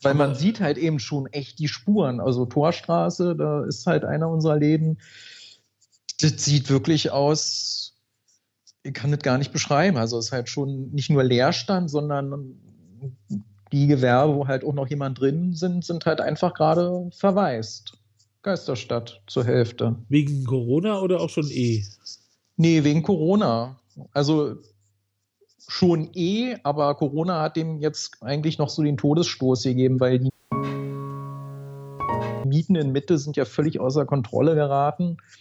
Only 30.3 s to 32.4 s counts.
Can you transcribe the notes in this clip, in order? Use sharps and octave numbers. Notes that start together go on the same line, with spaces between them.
C#3 G#3 C#6
C#6
A#2 G#3 A#5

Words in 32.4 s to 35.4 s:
Mieten in Mitte sind ja völlig außer Kontrolle geraten.